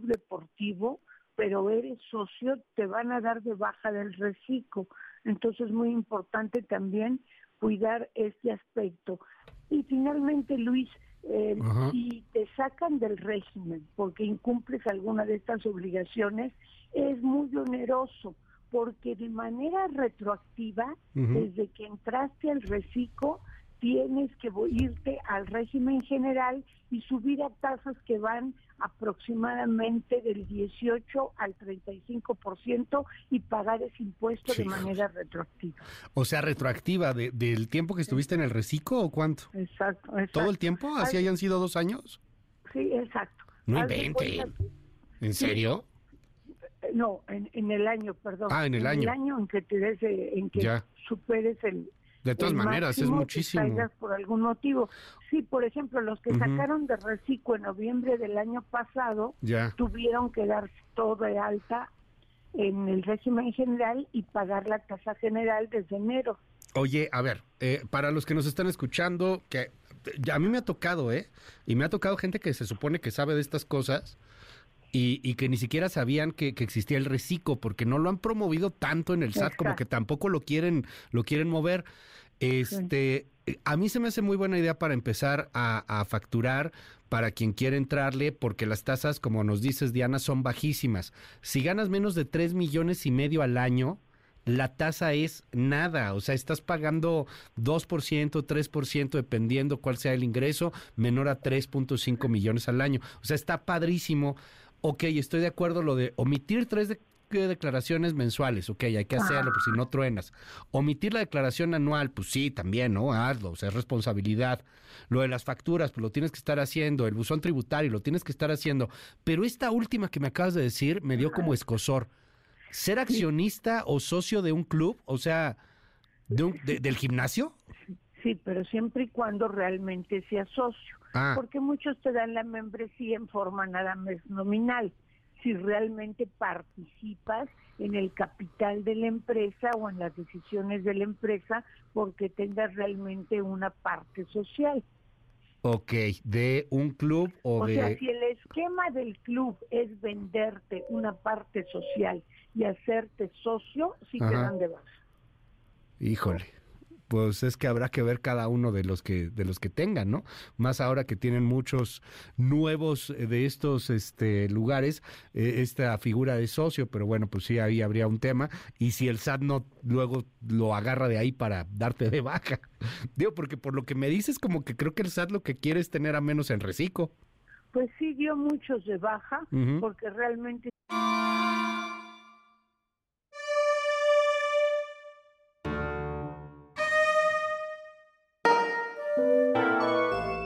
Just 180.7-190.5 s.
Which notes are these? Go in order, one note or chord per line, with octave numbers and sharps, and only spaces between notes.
A3 E4 F4 D6
D5
D2
D#5
A#4
D5
C4 B4
A#2 E4 A4 A#4 F#5 G5 A5
B4 D#5 C#6 D6
A1 G4 F5 E7